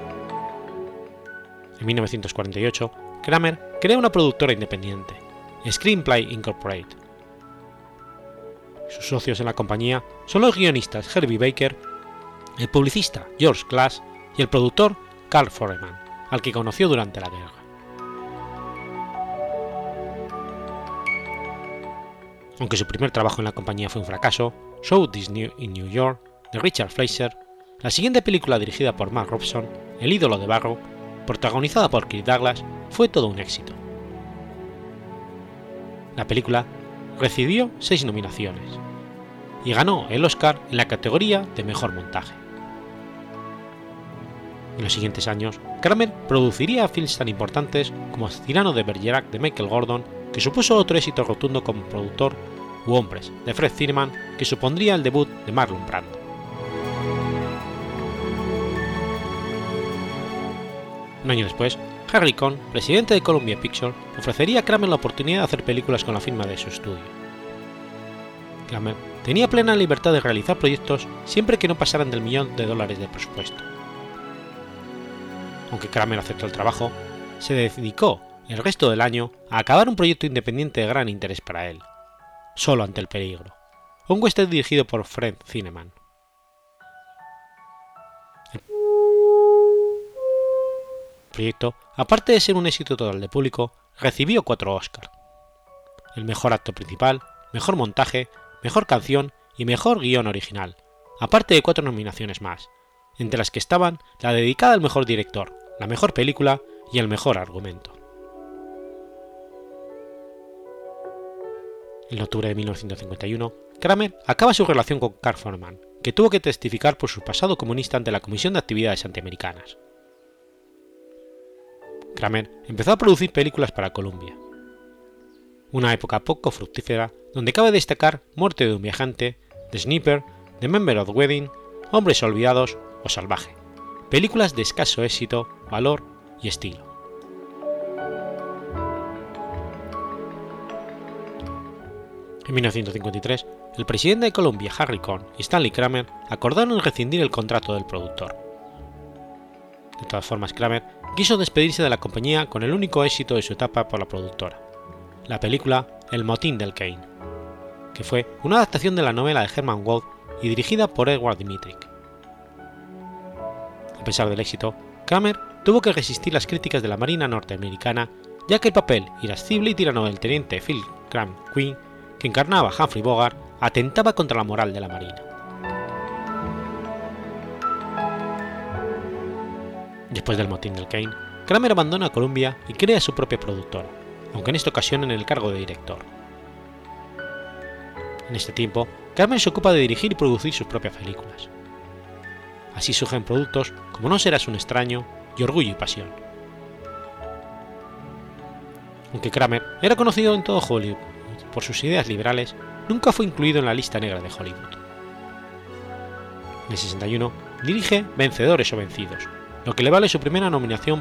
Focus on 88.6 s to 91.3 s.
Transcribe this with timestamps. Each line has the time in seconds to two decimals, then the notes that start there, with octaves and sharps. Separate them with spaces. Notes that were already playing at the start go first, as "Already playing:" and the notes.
88.71 G#4
90.16 C5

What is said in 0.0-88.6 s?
En 1948, Kramer crea una productora independiente, Screenplay Incorporated. Sus socios en la compañía son los guionistas Herbie Baker, el publicista George Glass y el productor Carl Foreman, al que conoció durante la guerra. Aunque su primer trabajo en la compañía fue un fracaso, Show This New in New York, de Richard Fleischer, la siguiente película dirigida por Mark Robson, El ídolo de barro, protagonizada por Kirk Douglas, fue todo un éxito. La película recibió seis nominaciones y ganó el Oscar en la categoría de Mejor Montaje. En los siguientes años, Kramer produciría films tan importantes como Cyrano de Bergerac de Michael Gordon, que supuso otro éxito rotundo como productor, u Hombres de Fred Zinnemann, que supondría el debut de Marlon Brando. Un año después, Harry Cohn, presidente de Columbia Pictures, ofrecería a Kramer la oportunidad de hacer películas con la firma de su estudio. Kramer tenía plena libertad de realizar proyectos siempre que no pasaran del millón de dólares de presupuesto. Aunque Kramer aceptó el trabajo, se dedicó el resto del año a acabar un proyecto independiente de gran interés para él, Solo ante el peligro, un western dirigido por Fred Zinnemann. El